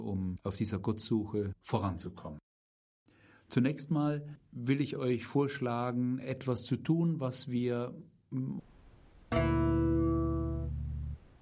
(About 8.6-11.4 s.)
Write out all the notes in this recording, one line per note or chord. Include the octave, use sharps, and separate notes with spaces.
D2 A#2 E3 E4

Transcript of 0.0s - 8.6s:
um auf dieser Gottsuche voranzukommen. Zunächst mal will ich euch vorschlagen, etwas zu tun, was wir hm,